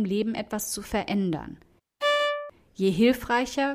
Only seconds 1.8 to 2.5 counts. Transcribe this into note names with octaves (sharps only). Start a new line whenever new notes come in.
D5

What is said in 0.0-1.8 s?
Leben etwas zu verändern.